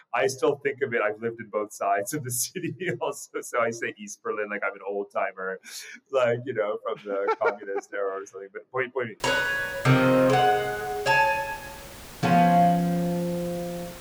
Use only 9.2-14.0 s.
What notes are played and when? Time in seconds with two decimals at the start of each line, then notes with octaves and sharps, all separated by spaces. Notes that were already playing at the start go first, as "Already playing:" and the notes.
9.24 B4 C#5 A#5
9.85 C3 D#3 F3
10.30 G#3 F#5
11.06 C#5 G#5 A5
12.23 F3 B3 C#4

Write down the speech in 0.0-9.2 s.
I still think of it. I've lived in both sides of the city also. So I say East Berlin like I'm an old timer, like you know, from the communist era or something. But point point.